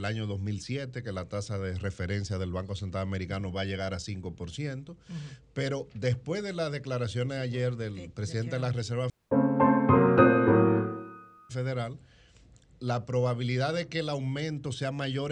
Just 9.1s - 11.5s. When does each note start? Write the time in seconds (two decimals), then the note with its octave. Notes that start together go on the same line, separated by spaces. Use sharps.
9.31 C#3 A3 C4
9.60 C#3 A3 C4 A5 C6
9.89 C3 F#3 A#3 C6 D#6
10.17 A#2 A3 C4 D#6 F#6
10.47 A2 F#3 A#3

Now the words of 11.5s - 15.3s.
Federal, la probabilidad de que el aumento sea mayor